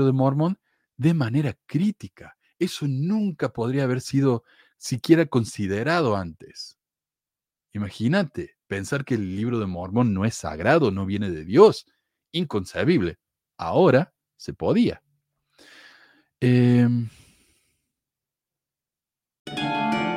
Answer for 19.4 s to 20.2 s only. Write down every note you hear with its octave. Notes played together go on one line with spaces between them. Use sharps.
F#5
D4 F5 G#5
A3
F3 D5 F#5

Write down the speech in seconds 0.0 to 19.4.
de Mormón de manera crítica. Eso nunca podría haber sido siquiera considerado antes. Imagínate, pensar que el libro de Mormón no es sagrado, no viene de Dios. Inconcebible. Ahora se podía. Em,